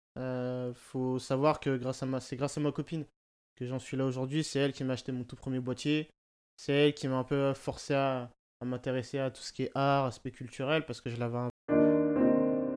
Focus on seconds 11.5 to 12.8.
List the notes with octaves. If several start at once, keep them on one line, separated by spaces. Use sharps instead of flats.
D#2 D#3 D4
D#2 D#3 C4